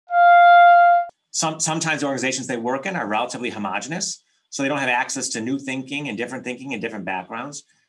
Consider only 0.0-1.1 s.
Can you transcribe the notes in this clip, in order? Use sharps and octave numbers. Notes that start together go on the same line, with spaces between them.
F5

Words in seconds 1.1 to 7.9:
some sometimes the organizations they work in are relatively homogenous, so they don't have access to new thinking and different thinking and different backgrounds.